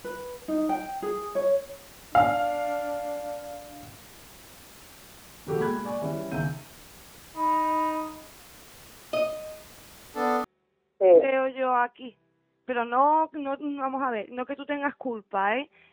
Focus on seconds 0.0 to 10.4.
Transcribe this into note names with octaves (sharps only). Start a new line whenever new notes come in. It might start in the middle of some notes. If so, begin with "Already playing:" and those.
B4
D#4
G5
G#4
C#5
D4 F5
F1 F#4 G4 A4
G#3 A#3 B5 F#6 G#6
D5 G#5 C#6
E3 G3 C#4
C#2 D#3 E5 G6 D#7
D#4 B5
D#5
B3 D4 A4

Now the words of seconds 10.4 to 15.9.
Sí, creo yo aquí. Pero no, no, vamos a ver, no que tú tengas culpa, ¿eh?